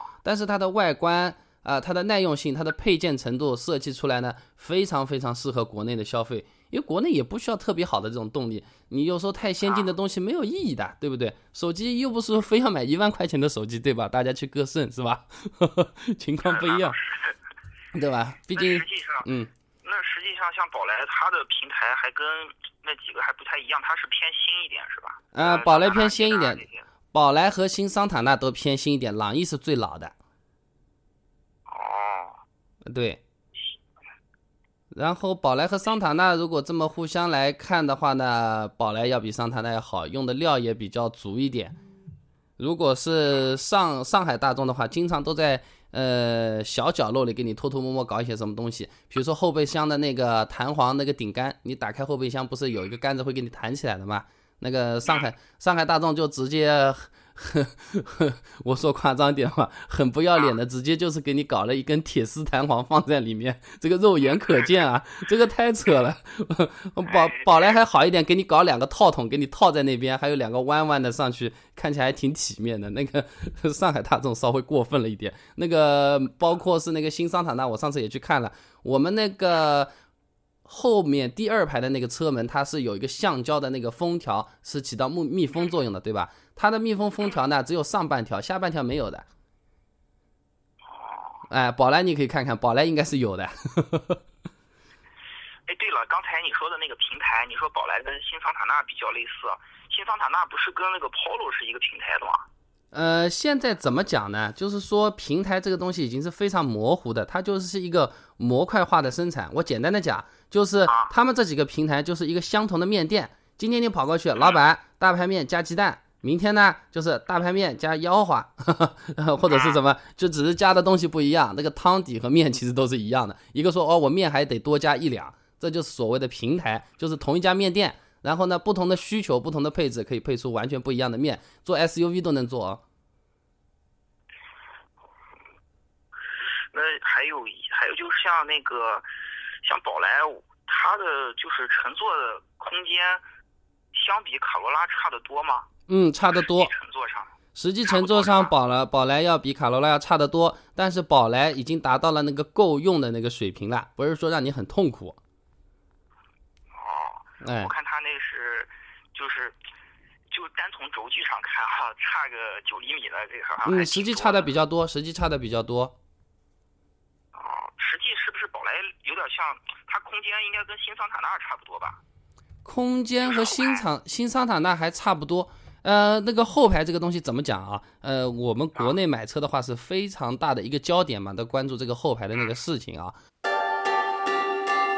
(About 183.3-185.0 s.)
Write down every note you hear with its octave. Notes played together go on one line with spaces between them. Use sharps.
G4 D5 F5 A5
G4 D5 F5 A5
G4 D5 F5
G4 D5 F5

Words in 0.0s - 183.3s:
但是它的外观啊、它的耐用性、它的配件程度设计出来呢，非常非常适合国内的消费。因为国内也不需要特别好的这种动力，你有时候太先进的东西没有意义的，对不对？手机又不是说非要买一万块钱的手机，对吧？大家去割肾是吧？情况不一样，对吧？毕竟，实际上，嗯，那实际上像宝来它的平台还跟那几个还不太一样，它是偏新一点是吧？嗯，宝来偏新一点，宝来和新桑塔纳都偏新一点，朗逸是最老的。哦，对。然后宝来和桑塔纳如果这么互相来看的话呢，宝来要比桑塔纳要好，用的料也比较足一点。如果是上上海大众的话，经常都在呃小角落里给你偷偷摸摸搞一些什么东西，比如说后备箱的那个弹簧那个顶杆，你打开后备箱不是有一个杆子会给你弹起来的吗？那个上海上海大众就直接。我说夸张点话，很不要脸的，直接就是给你搞了一根铁丝弹簧放在里面， 这个肉眼可见啊， 这个太扯了。宝宝来还好一点，给你搞两个套筒，给你套在那边，还有两个弯弯的上去，看起来还挺体面的。那个上海大众稍微过分了一点，那个包括是那个新桑塔纳，我上次也去看了，我们那个。后面第二排的那个车门，它是有一个橡胶的那个封条，是起到密密封作用的，对吧？它的密封封条呢，只有上半条，下半条没有的。哎，宝来你可以看看，宝来应该是有的。哎，对了，刚才你说的那个平台，你说宝来跟新桑塔纳比较类似，新桑塔纳不是跟那个 Polo 是一个平台的吗？呃，现在怎么讲呢？就是说平台这个东西已经是非常模糊的，它就是一个模块化的生产。我简单的讲，就是他们这几个平台就是一个相同的面店。今天你跑过去，老板大排面加鸡蛋，明天呢就是大排面加腰花，或者是什么，就只是加的东西不一样，那个汤底和面其实都是一样的。一个说哦，我面还得多加一两，这就是所谓的平台，就是同一家面店。然后呢，不同的需求、不同的配置，可以配出完全不一样的面。做 SUV 都能做哦。那还有还有就是像那个像宝来，它的就是乘坐的空间相比卡罗拉差得多吗？嗯，差得多。乘坐上，实际乘坐上，宝来宝来要比卡罗拉要差得多。但是宝来已经达到了那个够用的那个水平了，不是说让你很痛苦。哦我看他那是，就是，就单从轴距上看哈，差个九厘米的这个。嗯，实际差的比较多，实际差的比较多。哦，实际是不是宝来有点像？它空间应该跟新桑塔纳差不多吧？空间和新桑新桑塔纳还差不多。呃，那个后排这个东西怎么讲啊？呃，我们国内买车的话是非常大的一个焦点嘛，都关注这个后排的那个事情啊。